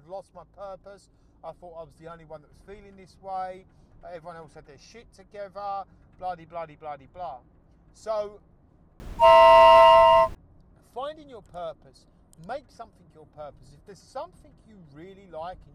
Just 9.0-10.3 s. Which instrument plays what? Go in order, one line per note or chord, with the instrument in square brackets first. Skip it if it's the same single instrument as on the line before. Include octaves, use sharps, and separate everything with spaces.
[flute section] E5 A#5 C6